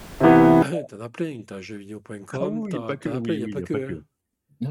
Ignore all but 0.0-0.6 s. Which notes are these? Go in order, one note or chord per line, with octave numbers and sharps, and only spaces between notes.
C3 E3 B3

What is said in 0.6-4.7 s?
avez- t'en as plein, t'as jeuxvideo.com, Ah oui, a pas que, oui, il n'y a pas que. Non,